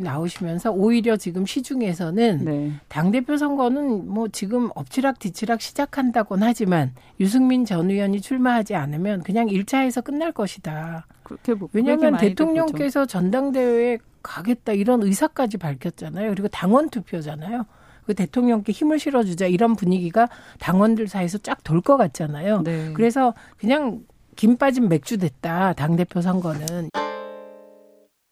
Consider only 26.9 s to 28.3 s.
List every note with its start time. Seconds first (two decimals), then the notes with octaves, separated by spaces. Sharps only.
26.94 G#3 D4 A4 C5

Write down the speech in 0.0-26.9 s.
나오시면서 오히려 지금 시중에서는 네. 당 대표 선거는 뭐 지금 엎치락 뒤치락 시작한다곤 하지만 유승민 전 의원이 출마하지 않으면 그냥 1차에서 끝날 것이다. 그렇게 왜냐하면 대통령께서 전당대회에 가겠다 이런 의사까지 밝혔잖아요. 그리고 당원 투표잖아요. 그 대통령께 힘을 실어주자 이런 분위기가 당원들 사이에서 쫙돌것 같잖아요. 네. 그래서 그냥 김 빠진 맥주 됐다. 당대표 선거는